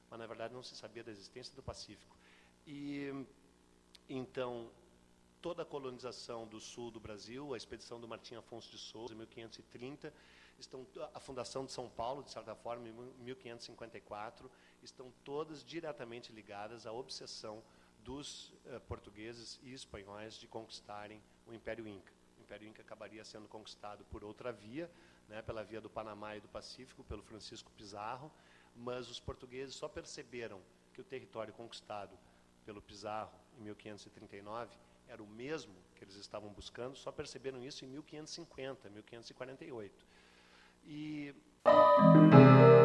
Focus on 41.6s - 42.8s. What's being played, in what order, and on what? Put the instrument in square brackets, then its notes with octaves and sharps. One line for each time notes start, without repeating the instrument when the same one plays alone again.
[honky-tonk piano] D5 D#5 B5
[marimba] E3 G#3 C4
[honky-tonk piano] D#3
C3 G#4 D5
[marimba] A#4 C5